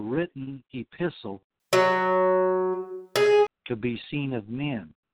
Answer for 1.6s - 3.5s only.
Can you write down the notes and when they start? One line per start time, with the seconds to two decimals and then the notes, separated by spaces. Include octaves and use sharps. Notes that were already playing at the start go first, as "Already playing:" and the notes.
1.73 F#3
3.16 G#4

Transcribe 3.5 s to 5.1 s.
to be seen of men.